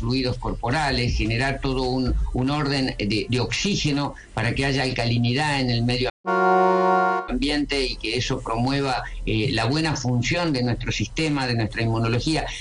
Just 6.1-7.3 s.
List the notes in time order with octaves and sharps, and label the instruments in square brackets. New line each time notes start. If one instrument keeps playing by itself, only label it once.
[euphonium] F#3 [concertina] F4 F#4 A#4